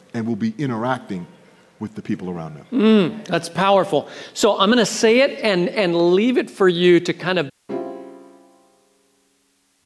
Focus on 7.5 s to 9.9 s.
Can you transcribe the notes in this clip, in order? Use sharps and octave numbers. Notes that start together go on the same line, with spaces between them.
C#3 G3 C4 E4 F4